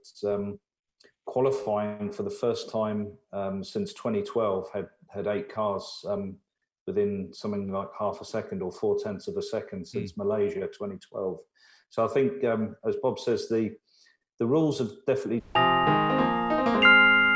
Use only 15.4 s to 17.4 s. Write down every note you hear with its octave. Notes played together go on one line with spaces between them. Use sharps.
C3 F3 G#5 D#6 A#6 F7
D#3 G#3
C4
F3 A#3
D#4
C4
A#3
G#3 C4
F6 C7 F7